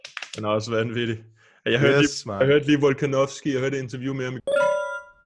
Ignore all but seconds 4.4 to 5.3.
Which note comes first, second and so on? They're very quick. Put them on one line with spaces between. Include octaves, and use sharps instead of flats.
C#5 D5 F6 B5